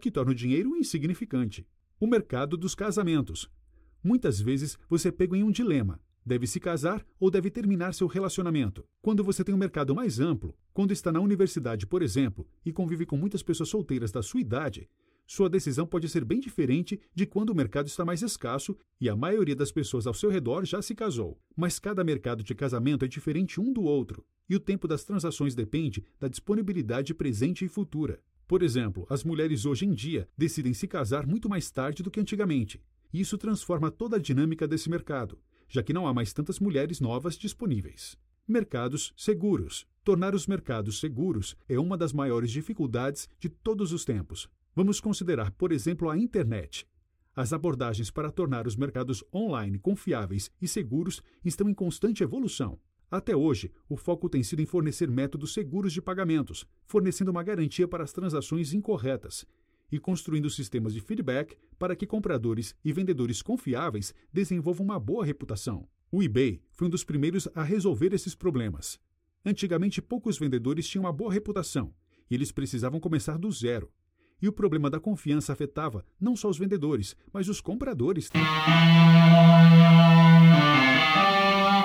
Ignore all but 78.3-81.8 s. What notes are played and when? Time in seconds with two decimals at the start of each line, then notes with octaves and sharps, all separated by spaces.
78.35 D#3
78.67 E3
80.54 D3
80.73 C3
80.94 D#3
81.15 G3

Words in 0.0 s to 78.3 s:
que torna o dinheiro insignificante. O mercado dos casamentos. Muitas vezes você é pego em um dilema. Deve se casar ou deve terminar seu relacionamento? Quando você tem um mercado mais amplo, quando está na universidade, por exemplo, e convive com muitas pessoas solteiras da sua idade, sua decisão pode ser bem diferente de quando o mercado está mais escasso e a maioria das pessoas ao seu redor já se casou. Mas cada mercado de casamento é diferente um do outro, e o tempo das transações depende da disponibilidade presente e futura. Por exemplo, as mulheres hoje em dia decidem se casar muito mais tarde do que antigamente, isso transforma toda a dinâmica desse mercado, já que não há mais tantas mulheres novas disponíveis. Mercados seguros. Tornar os mercados seguros é uma das maiores dificuldades de todos os tempos. Vamos considerar, por exemplo, a internet. As abordagens para tornar os mercados online confiáveis e seguros estão em constante evolução. Até hoje, o foco tem sido em fornecer métodos seguros de pagamentos, fornecendo uma garantia para as transações incorretas e construindo sistemas de feedback para que compradores e vendedores confiáveis desenvolvam uma boa reputação. O eBay foi um dos primeiros a resolver esses problemas. Antigamente, poucos vendedores tinham uma boa reputação e eles precisavam começar do zero. E o problema da confiança afetava não só os vendedores, mas os compradores